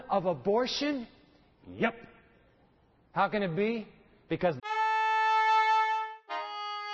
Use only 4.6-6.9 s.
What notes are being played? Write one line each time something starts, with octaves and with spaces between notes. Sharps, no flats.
A4
D#4 F4 G#4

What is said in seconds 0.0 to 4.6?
of abortion? Yep. How can it be? Because